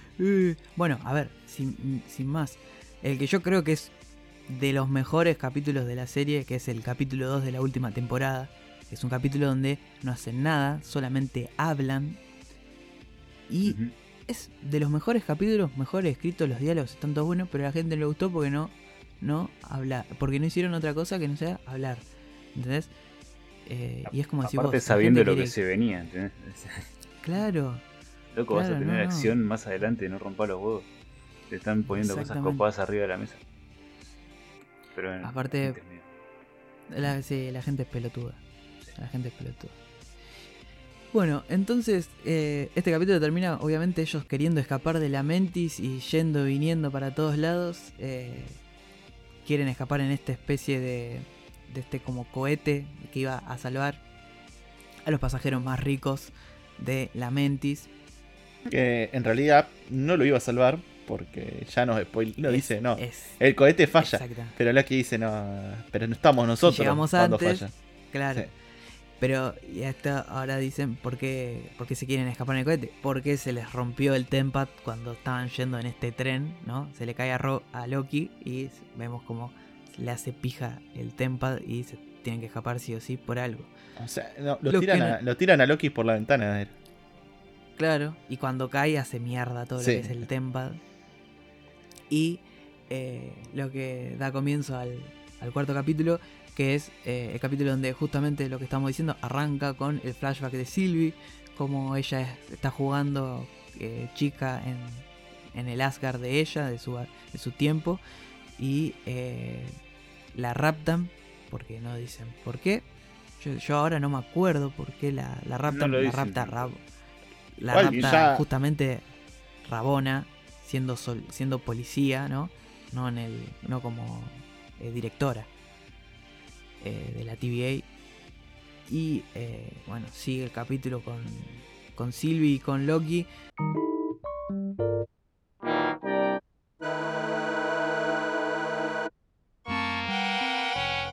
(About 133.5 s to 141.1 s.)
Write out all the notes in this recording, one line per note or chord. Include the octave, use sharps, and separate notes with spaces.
D#3 G3 A#5 D#6 C#7
D#4 E4 G4 A4 B5
A#1 D5 C6 C#6
G3
G#1 G#2 F4 A4 A#4 D5
A#2 D#3 E3 F#3 G3 A#3
C2 G3 D4 D5 G5 A#5
D#3 A3 D#4 E4 B4 F#6
F#2 A3 A#3 C4 A5 C#6 E6
G3 B4 F#5 G5
C4
F1 C#4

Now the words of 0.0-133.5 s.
"Eh". Bueno, a ver, sin, sin más. El que yo creo que es de los mejores capítulos de la serie, que es el capítulo 2 de la última temporada. Es un capítulo donde no hacen nada, solamente hablan. Y es de los mejores capítulos, mejor escritos, los diálogos están todos buenos, pero a la gente no le gustó porque no, no habla, porque no hicieron otra cosa que no sea hablar. ¿Entendés? Eh, y es como decir Aparte vos, sabiendo lo que se venía, ¿entendés? Claro, Loco, vas a tener no, no. acción más adelante, no rompa los huevos. Te están poniendo cosas copadas arriba de la mesa. Pero en- Aparte- la, sí, la gente es pelotuda. La gente es pelotuda. Bueno, entonces eh, este capítulo termina obviamente ellos queriendo escapar de la Mentis y yendo y viniendo para todos lados. eh, quieren escapar en esta especie de, de este como cohete que iba a salvar a los pasajeros más ricos de la Mentis. Que en realidad no lo iba a salvar porque ya nos spoil Es- dice, no. es- El cohete falla. exacta. Pero Loki dice, no, pero no estamos nosotros llegamos cuando antes. falla. Claro. Sí. Pero y hasta ahora dicen por qué, por qué se quieren escapar en el cohete. Porque se les rompió el tempad cuando estaban yendo en este tren, ¿no? Se le cae a, Ro- a Loki y vemos como le hace pija el tempad y se tienen que escapar sí o sí por algo. O sea, no, lo, Lo tiran a, no- lo tiran a Loki por la ventana. eh. Claro. Y cuando cae hace mierda todo Sí. lo que es el tempad. Y eh, lo que da comienzo al, al cuarto capítulo, que es eh, el capítulo donde justamente lo que estamos diciendo arranca con el flashback de Sylvie, como ella es- está jugando eh, chica en, en el Asgard de ella, de su, de su tiempo, y la raptan, porque no dicen por qué. Yo, yo ahora no me acuerdo por qué la, la raptan, la rapta Rab- la rapta ya- justamente Rabona, siendo siendo policía, ¿no? No en el. no como eh, directora eh, de la TVA. Y eh, bueno, sigue el capítulo con, con Sylvie y con Loki.